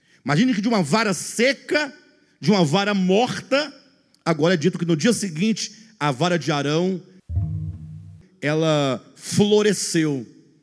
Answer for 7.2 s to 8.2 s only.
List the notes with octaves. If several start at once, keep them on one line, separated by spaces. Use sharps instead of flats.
E2
G2
D#3